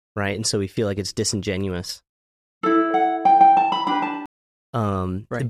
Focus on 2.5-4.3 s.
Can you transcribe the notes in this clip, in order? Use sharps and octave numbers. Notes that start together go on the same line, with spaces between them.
E4 A4
F#5
G5
G5
A5
B5
D4 G4 B4 B5
A5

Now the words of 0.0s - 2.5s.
Right? And so we feel like it's disingenuous.